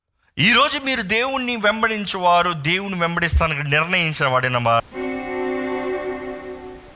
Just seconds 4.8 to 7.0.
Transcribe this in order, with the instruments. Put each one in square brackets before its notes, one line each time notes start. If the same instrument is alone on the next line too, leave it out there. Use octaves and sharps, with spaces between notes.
[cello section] C4 D4 F#4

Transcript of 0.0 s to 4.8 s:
ఈరోజు మీరు దేవుణ్ణి వెంబడించేవారు దేవుని వెంబడిస్తానికి నిర్ణయించిన వాడిన